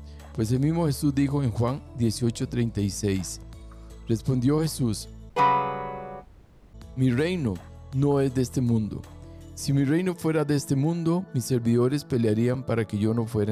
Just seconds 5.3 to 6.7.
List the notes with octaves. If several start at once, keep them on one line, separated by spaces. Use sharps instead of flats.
C#3 F#3 G3 F#4 G#4 B4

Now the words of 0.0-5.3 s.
pues el mismo Jesús dijo en Juan 18:36, respondió Jesús,